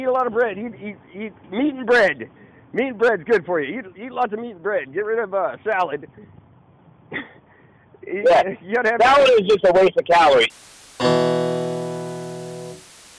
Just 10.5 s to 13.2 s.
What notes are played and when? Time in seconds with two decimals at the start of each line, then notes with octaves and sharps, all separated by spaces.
11.00 B2 E3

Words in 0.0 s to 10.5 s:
Eat a lot of bread. Eat eat eat meat and bread. Meat and bread's good for you. Eat eat lots of meat and bread. Get rid of uh, salad. Yeah. you gotta have That one is just a waste of calories.